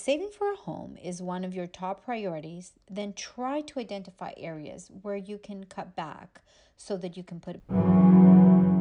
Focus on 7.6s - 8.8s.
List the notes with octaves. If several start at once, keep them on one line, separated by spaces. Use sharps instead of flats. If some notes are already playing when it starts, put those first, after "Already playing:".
F#2 C#3 E3 F#3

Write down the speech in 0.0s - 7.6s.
saving for a home is one of your top priorities, then try to identify areas where you can cut back so that you can put